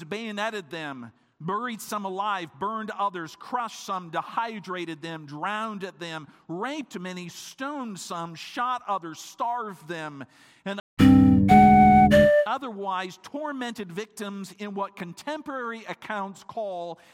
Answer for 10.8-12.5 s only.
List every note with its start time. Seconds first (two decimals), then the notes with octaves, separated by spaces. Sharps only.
10.99 D#1 G2 C4
11.49 E1 D2 G#3 F#5
12.11 D5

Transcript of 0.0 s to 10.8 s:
bayoneted them, buried some alive, burned others, crushed some, dehydrated them, drowned them, raped many, stoned some, shot others, starved them, and